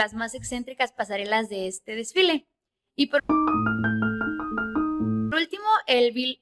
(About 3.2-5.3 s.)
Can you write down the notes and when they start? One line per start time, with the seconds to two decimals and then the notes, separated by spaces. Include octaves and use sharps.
3.29 D#4 D6
3.47 D#6
3.54 A2
3.66 F6
3.78 A2
3.84 G6
4.02 A3 F6
4.21 F6
4.26 D#4
4.40 D#6
4.51 A3
4.58 F6
4.75 D#4 D#6
5.00 A2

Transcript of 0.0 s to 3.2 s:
las más excéntricas pasarelas de este desfile. Y por